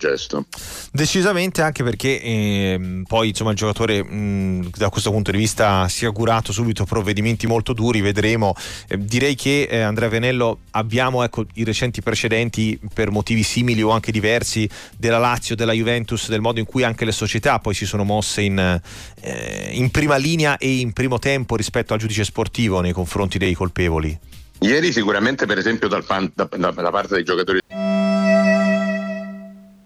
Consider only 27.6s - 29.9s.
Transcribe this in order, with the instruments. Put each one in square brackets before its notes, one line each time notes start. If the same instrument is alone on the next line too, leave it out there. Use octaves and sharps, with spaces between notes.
[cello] G3 E5